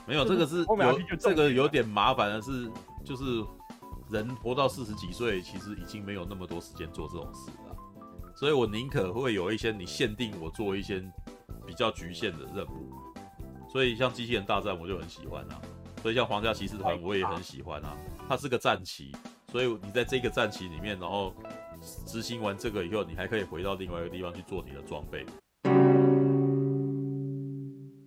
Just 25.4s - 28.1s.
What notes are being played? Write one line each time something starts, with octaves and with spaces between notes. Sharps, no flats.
C#3 G3 F#4